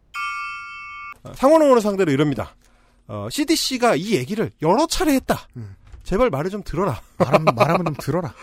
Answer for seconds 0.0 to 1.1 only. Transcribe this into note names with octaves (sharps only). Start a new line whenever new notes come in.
D6 F6 C#7 D#7 G7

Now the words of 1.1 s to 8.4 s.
상원의원을 상대로 이럽니다. 어, CDC가 이 얘기를 여러 차례 했다. 제발 말을 좀 들어라. 말하면, 말하면 좀 들어라.